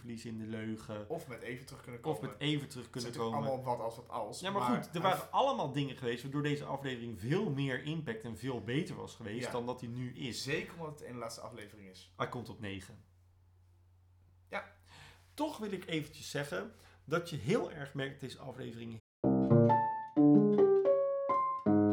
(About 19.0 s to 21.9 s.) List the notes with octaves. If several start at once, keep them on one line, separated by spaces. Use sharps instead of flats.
C2
A#2
A5
D3
G#3
G4
C#5
C6
G#2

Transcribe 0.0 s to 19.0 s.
verliezen in de leugen. Of met even terug kunnen komen. Of met even terug Het kunnen natuurlijk komen. allemaal wat als wat als. Ja, maar, goed, er waren allemaal dingen geweest waardoor deze aflevering veel meer impact en veel beter was geweest Ja. dan dat hij nu is. Zeker omdat het de ene laatste aflevering is. Hij komt op 9. Ja. Toch wil ik eventjes zeggen dat je heel erg merkt dat deze aflevering